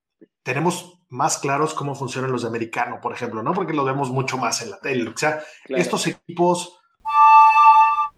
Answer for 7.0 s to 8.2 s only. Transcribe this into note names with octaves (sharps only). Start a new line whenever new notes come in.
A5 D6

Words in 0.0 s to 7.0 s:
tenemos más claros cómo funcionan los de americano, por ejemplo, ¿no? Porque lo vemos mucho más en la tele. O sea, estos equipos